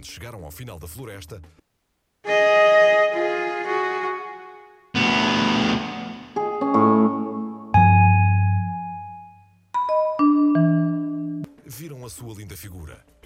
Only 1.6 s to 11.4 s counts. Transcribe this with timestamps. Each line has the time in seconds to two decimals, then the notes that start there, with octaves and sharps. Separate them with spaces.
2.26 G#4 D#5
3.13 F4 G#4
3.66 F#4 G#4
4.96 D2 B3
6.36 G#4
6.61 C#4
6.74 A2
7.74 G2 F3 G#5
9.74 B5
9.89 D#5
10.19 D4
10.55 E3